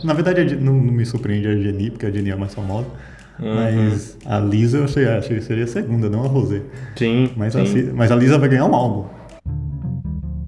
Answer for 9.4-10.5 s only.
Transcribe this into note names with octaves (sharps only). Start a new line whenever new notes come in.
D#2 A#2 D3
D2 C#3
F2 C3 F3 F#3
F1 D2 D#3 G3
D1 D2 F3